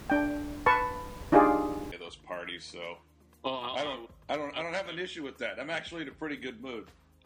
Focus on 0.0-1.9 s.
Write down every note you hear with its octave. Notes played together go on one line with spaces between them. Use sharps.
D4 G5
B4 A5 C#6
D4 D#4 F4 G4 G#4 D5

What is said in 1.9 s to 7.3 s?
of those parties, so Oh, I don't I don't I don't have an issue with that. I'm actually in a pretty good mood.